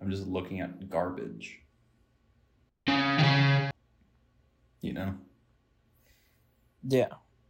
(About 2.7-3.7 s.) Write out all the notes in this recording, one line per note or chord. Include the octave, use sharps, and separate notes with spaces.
C#3
D#3
C#3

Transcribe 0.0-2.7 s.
I'm just looking at garbage.